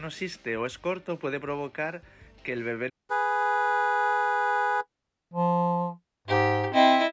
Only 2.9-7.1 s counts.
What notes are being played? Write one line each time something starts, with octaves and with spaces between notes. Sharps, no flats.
G#4 B4
F3
G#2 G4
C4 E4 D#5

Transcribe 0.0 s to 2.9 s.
no existe o es corto puede provocar que el bebé